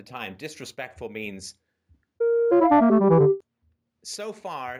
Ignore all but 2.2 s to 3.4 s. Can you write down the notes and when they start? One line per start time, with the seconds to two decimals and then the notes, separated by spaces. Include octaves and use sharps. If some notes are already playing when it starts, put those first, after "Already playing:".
Already playing: A#4
2.51 F4 C#5
2.61 E4
2.64 F5
2.71 D4
2.78 A#3 E5
2.90 A3 G4
3.00 G3
3.04 G4
3.10 E3
3.17 D3 G4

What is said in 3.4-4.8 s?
so far